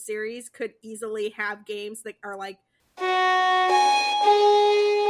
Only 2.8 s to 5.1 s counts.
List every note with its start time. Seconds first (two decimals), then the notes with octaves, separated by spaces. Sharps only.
3.00 F#4
3.71 G#5
4.23 G#4